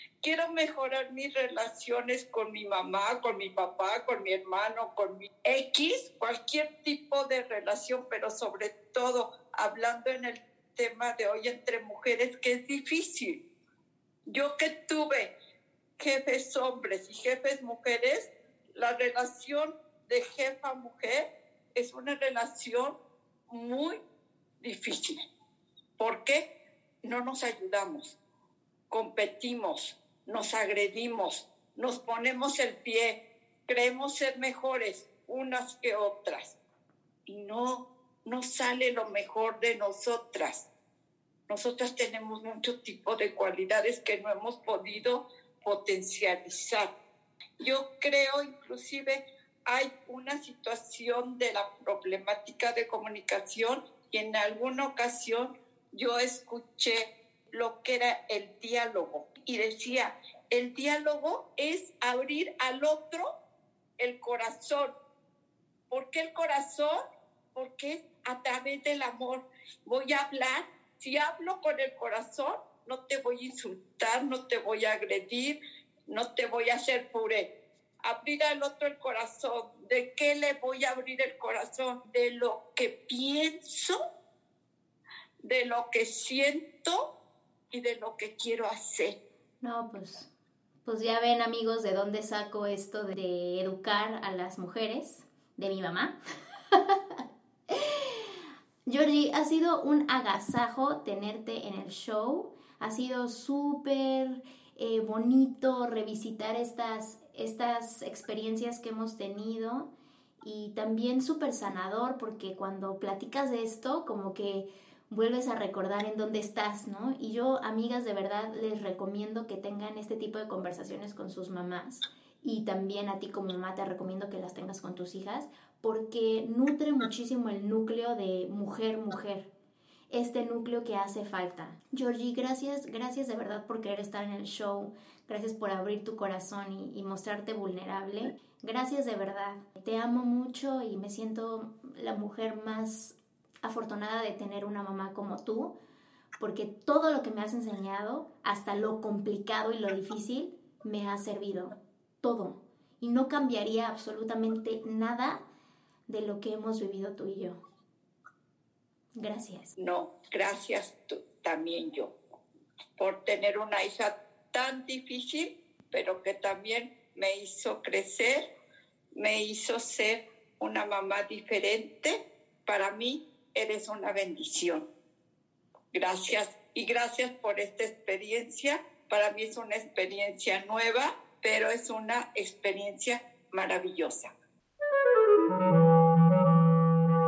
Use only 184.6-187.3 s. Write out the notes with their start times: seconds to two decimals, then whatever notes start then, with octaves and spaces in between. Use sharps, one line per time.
184.81 D5
184.92 C#5
185.04 B4
185.14 A4
185.26 G#4
185.37 E4
185.48 F#3
185.59 F#3
185.71 E3
186.16 E3
186.30 F#3
186.44 E3
187.06 E3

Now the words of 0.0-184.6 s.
Quiero mejorar mis relaciones con mi mamá, con mi papá, con mi hermano, con mi X, cualquier tipo de relación, pero sobre todo hablando en el tema de hoy entre mujeres, que es difícil. Yo que tuve jefes hombres y jefes mujeres, la relación de jefa mujer es una relación muy difícil. ¿Por qué? No nos ayudamos, competimos, nos agredimos, nos ponemos el pie, creemos ser mejores unas que otras y no, no sale lo mejor de nosotras. Nosotras tenemos mucho tipo de cualidades que no hemos podido potencializar. Yo creo inclusive hay una situación de la problemática de comunicación y en alguna ocasión yo escuché lo que era el diálogo y decía, el diálogo es abrir al otro el corazón. ¿Por qué el corazón? Porque a través del amor. Voy a hablar, si hablo con el corazón, no te voy a insultar, no te voy a agredir, no te voy a hacer puré. Abrir al otro el corazón. ¿De qué le voy a abrir el corazón? De lo que pienso, de lo que siento y de lo que quiero hacer. No, pues, pues ya ven amigos de dónde saco esto de educar a las mujeres, de mi mamá. Georgie, ha sido un agasajo tenerte en el show. Ha sido súper eh, bonito revisitar estas, estas experiencias que hemos tenido y también súper sanador porque cuando platicas de esto, como que vuelves a recordar en dónde estás, ¿no? Y yo, amigas, de verdad les recomiendo que tengan este tipo de conversaciones con sus mamás y también a ti como mamá te recomiendo que las tengas con tus hijas porque nutre muchísimo el núcleo de mujer-mujer, este núcleo que hace falta. Georgie, gracias, gracias de verdad por querer estar en el show, gracias por abrir tu corazón y, y mostrarte vulnerable. Gracias de verdad. Te amo mucho y me siento la mujer más afortunada de tener una mamá como tú, porque todo lo que me has enseñado, hasta lo complicado y lo difícil, me ha servido. Todo. Y no cambiaría absolutamente nada de lo que hemos vivido tú y yo. Gracias. No, gracias tú, también yo, por tener una hija tan difícil, pero que también me hizo crecer, me hizo ser una mamá diferente para mí eres una bendición. Gracias y gracias por esta experiencia. Para mí es una experiencia nueva, pero es una experiencia maravillosa.